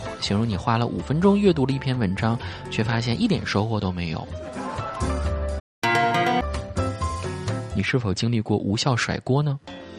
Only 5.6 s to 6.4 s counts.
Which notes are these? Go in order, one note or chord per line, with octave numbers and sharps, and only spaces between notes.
A#2
A#3
F3
B3